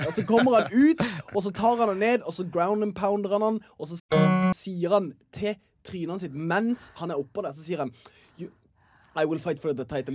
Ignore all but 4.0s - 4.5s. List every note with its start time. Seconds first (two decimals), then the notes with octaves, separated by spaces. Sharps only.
4.12 D#3 F#3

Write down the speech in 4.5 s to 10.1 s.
sier han til trynet sitt Mens han er oppå der Så sier han I will fight for the title.